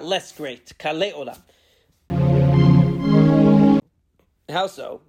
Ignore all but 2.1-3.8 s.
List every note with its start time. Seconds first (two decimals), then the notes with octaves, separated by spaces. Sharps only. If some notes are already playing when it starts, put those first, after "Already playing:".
Already playing: E2 C#3 F3
2.50 C6
2.98 D#3 G#3 C#4 C6